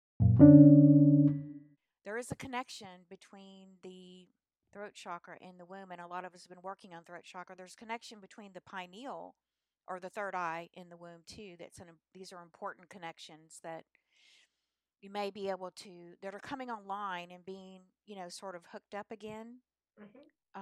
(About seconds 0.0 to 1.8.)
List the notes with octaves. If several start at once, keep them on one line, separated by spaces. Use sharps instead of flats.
F#2 A#2
D3 C#4 D4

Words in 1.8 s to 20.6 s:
There is a connection between the throat chakra in the womb, and a lot of us have been working on throat chakra. There's a connection between the pineal or the third eye in the womb too. That's an these are important connections that you may be able to that are coming online and being you know sort of hooked up again. Mm-hmm.